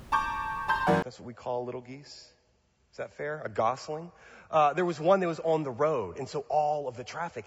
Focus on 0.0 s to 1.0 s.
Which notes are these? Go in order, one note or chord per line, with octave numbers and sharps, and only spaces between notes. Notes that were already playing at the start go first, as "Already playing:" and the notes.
A5 A#5 C#6 D6 G6
A5 A#5 C6 G6
F#2 E3 A#3 D5 F#5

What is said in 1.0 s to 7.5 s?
That's what we call little geese. Is that fair? A gosling? Uh, there was one that was on the road, and so all of the traffic